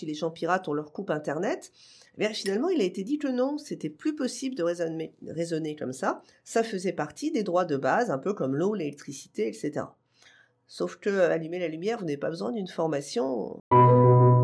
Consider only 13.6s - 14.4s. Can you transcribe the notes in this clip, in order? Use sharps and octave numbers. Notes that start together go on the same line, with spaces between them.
B2 B5
B3
B2
B2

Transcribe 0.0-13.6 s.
si les gens piratent, on leur coupe Internet. Eh finalement, il a été dit que non, c'était plus possible de raisonner comme ça. Ça faisait partie des droits de base, un peu comme l'eau, l'électricité, etc. Sauf que allumer la lumière, vous n'avez pas besoin d'une formation.